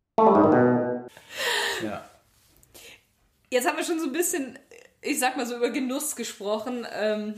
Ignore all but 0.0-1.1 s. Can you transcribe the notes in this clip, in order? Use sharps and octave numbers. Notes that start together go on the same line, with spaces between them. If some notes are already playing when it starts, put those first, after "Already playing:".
A3
G3
G#2
D#3
B2